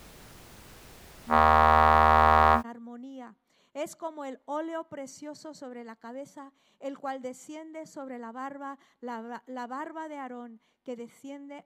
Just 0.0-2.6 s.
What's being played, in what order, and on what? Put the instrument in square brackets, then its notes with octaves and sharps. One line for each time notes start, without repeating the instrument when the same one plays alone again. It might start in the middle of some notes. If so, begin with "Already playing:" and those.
[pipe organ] D#2